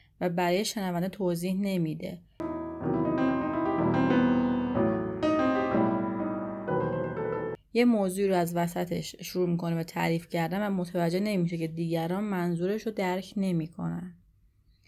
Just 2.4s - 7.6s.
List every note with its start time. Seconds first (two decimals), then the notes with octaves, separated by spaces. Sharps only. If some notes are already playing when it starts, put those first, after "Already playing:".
Already playing: E2 F#3 D#4 E4
2.80 E2 C3 D#3 F#3
2.94 E4
3.05 D#4
3.18 C4
3.29 C4
3.41 D#4
3.53 E4
3.65 G4
3.78 E1 E2 B2 G3 E4
3.94 C4
4.10 B3
4.75 A1 A2 F#3
5.23 D#4
5.39 C4
5.55 G4
5.71 B1 A2 G3 E4
6.20 D#4
6.68 E1 D#2 D#3 F#3 B4
6.80 C5
6.93 C5
7.04 C5
7.17 A4
7.24 B4
7.32 A4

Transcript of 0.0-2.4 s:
و برای شنونده توضیح نمیده.